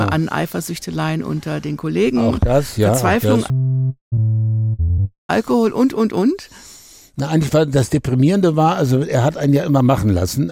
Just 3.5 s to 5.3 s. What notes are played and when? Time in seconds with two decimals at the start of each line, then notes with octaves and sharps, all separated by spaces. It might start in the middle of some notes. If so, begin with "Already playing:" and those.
Already playing: C3
4.12 A#2
4.17 A2
4.79 E2
4.88 F2
4.98 G2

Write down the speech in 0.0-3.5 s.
nehme an, Eifersüchteleien unter den Kollegen. Auch das, ja. Verzweiflung, das.